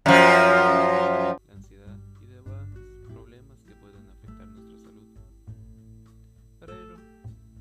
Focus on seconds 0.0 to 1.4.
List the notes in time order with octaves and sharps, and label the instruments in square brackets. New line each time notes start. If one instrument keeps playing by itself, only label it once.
[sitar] F#2 F3